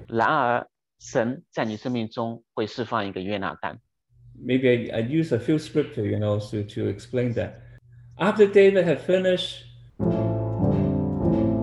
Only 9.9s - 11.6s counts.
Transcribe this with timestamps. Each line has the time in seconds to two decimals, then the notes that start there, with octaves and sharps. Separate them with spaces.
9.99 A1 A2 F3
10.59 F2 D3 G3 C4
11.20 A1 A2 F3 C4 E4